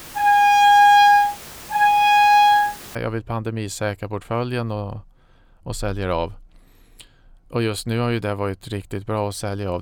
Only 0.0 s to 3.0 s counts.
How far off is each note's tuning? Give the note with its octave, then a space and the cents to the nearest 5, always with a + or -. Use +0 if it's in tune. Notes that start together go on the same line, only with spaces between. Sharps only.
G#5 -25
G#5 -5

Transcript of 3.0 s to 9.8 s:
att jag vill pandemisäkra portföljen och, och säljer av. Och just nu har ju det varit riktigt bra att sälja av.